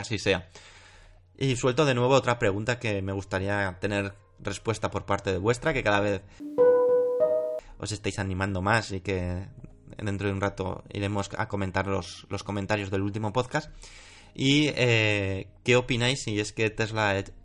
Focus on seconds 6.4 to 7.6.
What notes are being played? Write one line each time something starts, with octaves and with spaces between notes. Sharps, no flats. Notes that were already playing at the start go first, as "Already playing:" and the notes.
Already playing: D4
B4
B4
D#5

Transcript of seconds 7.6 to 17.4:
os estáis animando más y que dentro de un rato iremos a comentar los, comentarios del último podcast. Y eh, qué opináis si es que Tesla